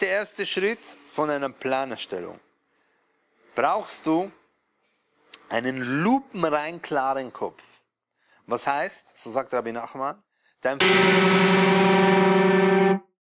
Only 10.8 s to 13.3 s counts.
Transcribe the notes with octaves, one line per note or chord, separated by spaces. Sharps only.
F#3 G3